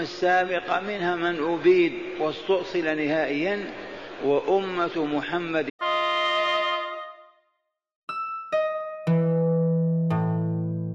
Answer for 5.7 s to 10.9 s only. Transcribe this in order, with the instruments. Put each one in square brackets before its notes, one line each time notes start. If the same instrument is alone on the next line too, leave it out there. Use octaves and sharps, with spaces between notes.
[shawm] F4 [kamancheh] D#5
[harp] E6
D#5
E3
A2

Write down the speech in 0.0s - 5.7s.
السابقة منها من أبيد واستؤصل نهائيا وأمة محمد